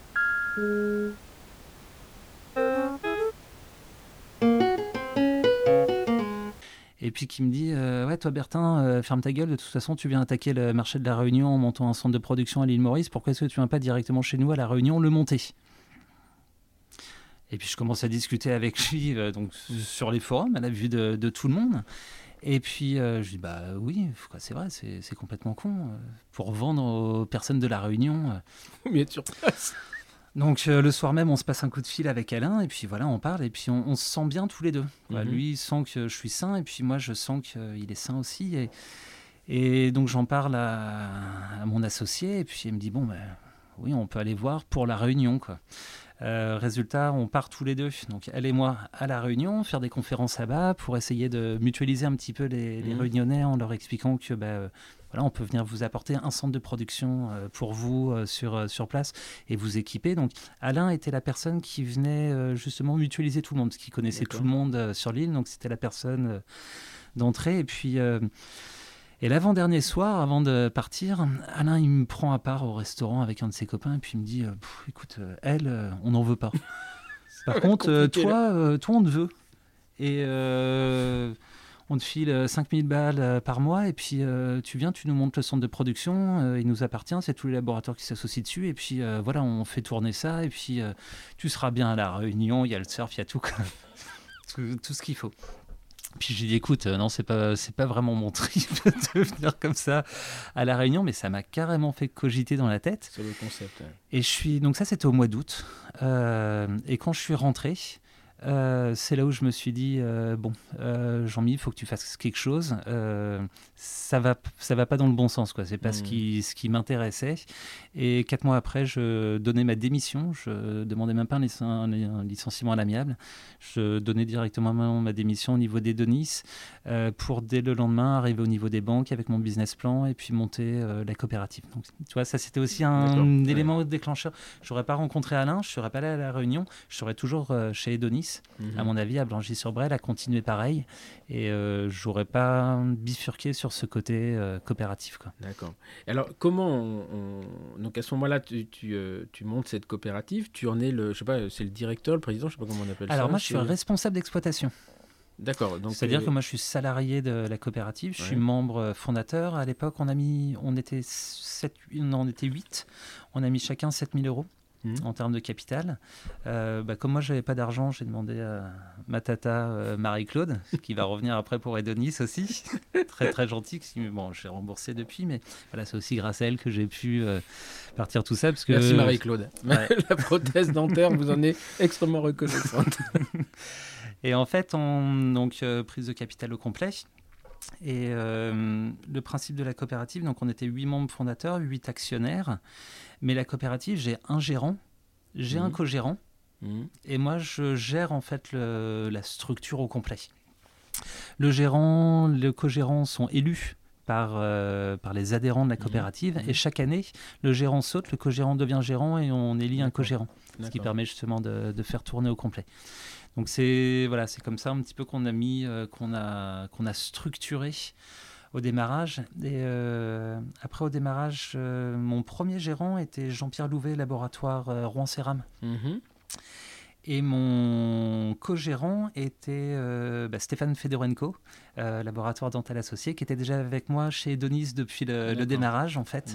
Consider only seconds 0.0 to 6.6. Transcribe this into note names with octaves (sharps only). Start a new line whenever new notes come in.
F6 G#6
G#3
C4 A#4
C#4
E4 G#4
A4
A#3
F#4
G#4
C4
C#4
B4
C#3
F#4
A#3
G#3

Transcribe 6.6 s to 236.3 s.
Et puis qui me dit euh, Ouais, toi Bertin, ferme ta gueule, de toute façon, tu viens attaquer le marché de la Réunion en montant un centre de production à l'île Maurice, pourquoi est-ce que tu viens pas directement chez nous à la Réunion le monter? Et puis je commence à discuter avec lui donc, sur les forums, à la vue de tout le monde. Et puis euh, je dis bah oui, c'est vrai, c'est complètement con. Euh, pour vendre aux personnes de la Réunion. Combien sur place donc euh, le soir même, on se passe un coup de fil avec Alain et puis voilà, on parle et puis on, se sent bien tous les deux. Mhm. Lui il sent que je suis sain et puis moi je sens qu'il est sain aussi. Et, et donc j'en parle à, mon associé et puis il me dit bon ben oui, on peut aller voir pour la Réunion quoi. Euh, résultat, on part tous les deux, donc elle et moi, à la Réunion, faire des conférences là-bas pour essayer de mutualiser un petit peu les, les mhm. Réunionnais en leur expliquant que bah, euh, voilà, on peut venir vous apporter un centre de production euh, pour vous sur, sur place et vous équiper. Donc Alain était la personne qui venait justement mutualiser tout le monde, qui connaissait tout le monde sur l'île, donc c'était la personne d'entrée. Et puis et l'avant-dernier soir, avant de partir, Alain, il me prend à part au restaurant avec un de ses copains et puis il me dit euh, écoute, euh, elle, euh, on n'en veut pas. Par contre, toi, toi, on te veut. Et on te file 5000 balles par mois et puis tu viens, tu nous montres le centre de production, il nous appartient, c'est tous les laboratoires qui s'associent dessus et puis voilà, on fait tourner ça et puis tu seras bien à la réunion, il y a le surf, il y a tout, tout ce qu'il faut. Puis j'ai dit écoute, euh, non, c'est pas, c'est pas vraiment mon trip de venir comme ça à la Réunion, mais ça m'a carrément fait cogiter dans la tête. Sur le concept. Et je suis donc ça c'était au mois d'août. Euh, et quand je suis rentré, euh, c'est là où je me suis dit euh, bon, euh, Jean-Mi, il faut que tu fasses quelque chose. ça va, ça va pas dans le bon sens, quoi. C'est pas ce mmh. qui, ce qui m'intéressait. Et quatre mois après, je donnais ma démission. Je demandais même pas un, licenciement à l'amiable. Je donnais directement ma démission au niveau des Denis pour dès le lendemain arriver au niveau des banques avec mon business plan et puis monter la coopérative. Donc, tu vois, ça c'était aussi un élément déclencheur. J'aurais pas rencontré Alain, je serais pas allé à la réunion, je serais toujours chez Edonis Mhm. À mon avis, à Blangy-sur-Brel, a continué pareil. Et euh, j'aurais pas bifurqué sur ce côté euh, coopératif. D'accord. Alors, comment Donc, à ce moment-là, tu, tu, euh, tu, montes cette coopérative. Tu en es le, je sais pas, c'est le directeur, le président, je sais pas comment on appelle ça. Alors, moi, je suis responsable d'exploitation. D'accord. C'est-à-dire que moi, je suis salarié de la coopérative, je suis membre fondateur. À l'époque, on a mis, on était 7, on était 8. On a mis chacun 7000 euros. Mmh. en termes de capital. Euh, bah, comme moi, j'avais pas d'argent, j'ai demandé à ma tata euh, Marie-Claude, qui va revenir après pour Edonis aussi, très très gentil. Bon, j'ai remboursé depuis, mais voilà, c'est aussi grâce à elle que j'ai pu euh, partir tout ça. Parce que, Merci Marie-Claude. La prothèse dentaire vous en est extrêmement reconnaissante. Et en fait, on, donc prise de capital au complet. Et le principe de la coopérative, donc on était huit membres fondateurs, huit actionnaires. Mais la coopérative, j'ai un gérant, j'ai un mhm. co-gérant, mhm. et moi, je gère en fait la structure au complet. Le gérant, le co-gérant sont élus par, euh, par les adhérents de la mhm. coopérative. Et chaque année, le gérant saute, le co-gérant devient gérant et on élit un co-gérant. Ce qui permet justement de, de, faire tourner au complet. Donc c'est voilà, c'est comme ça un petit peu qu'on a mis, euh, qu'on a, qu'on a structuré au démarrage. Et euh, après, au démarrage, euh, mon premier gérant était Jean-Pierre Louvet, laboratoire euh, Rouen-Séram. Mhm. Et mon co-gérant était bah, Stéphane Fedorenko, laboratoire dental associé, qui était déjà avec moi chez Denis depuis le, démarrage, en fait.